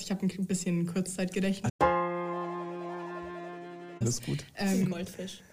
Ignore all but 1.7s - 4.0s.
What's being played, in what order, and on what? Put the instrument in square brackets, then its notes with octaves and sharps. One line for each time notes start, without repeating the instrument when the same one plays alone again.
[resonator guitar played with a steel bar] F3 [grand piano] C5 G#5 C6